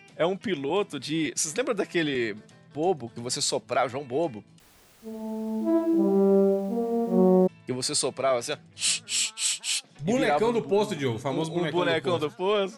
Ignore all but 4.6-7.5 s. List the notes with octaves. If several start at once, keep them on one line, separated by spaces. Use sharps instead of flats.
A3
E4
G3
A#3
F#3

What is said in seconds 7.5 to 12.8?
Que você soprava assim, ó. Bonecão do posto, Diogo. O famoso um bonecão, bonecão do do posto.